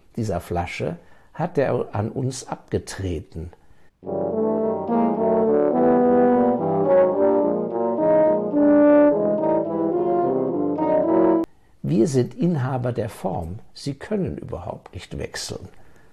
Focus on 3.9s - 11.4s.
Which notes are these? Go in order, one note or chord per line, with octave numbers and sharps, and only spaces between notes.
F#2 C#3 E3 G3
G2 E3 G3 A3
F#2 D#3 G3
A2 F3 G#3 A#3
F#2 D#3 F#3 A3
D2 D3 F#3
A2 E3 G3 B3
G#2 E3 G3
A#2 G3
G2 E3 G3
G#2 D#3 F#3 C#4
A#2 G3 D4
A#2 F3 G#3
A#2 F#3
E2 C#3 E3 G#3 D#4
A#2 F3 G#3
D#2 D#3 G#3 D4
D2 D3 F#3
D2 C#3 E3 G#3
A2 E3 G3 D#4
G#2 E3 G3 E4
D#2 C#3 F#3 F4
E2 C3 D#3 G3
G2 D3 F3 F4
F2 D3 F#3 D#4
A#2 F#3 E4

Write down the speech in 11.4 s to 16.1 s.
Wir sind Inhaber der Form. Sie können überhaupt nicht wechseln.